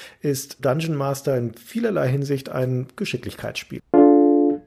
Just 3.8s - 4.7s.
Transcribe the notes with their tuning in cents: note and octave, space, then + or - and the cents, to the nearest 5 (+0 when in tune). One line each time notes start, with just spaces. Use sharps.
D4 -15 F4 +0 A4 -25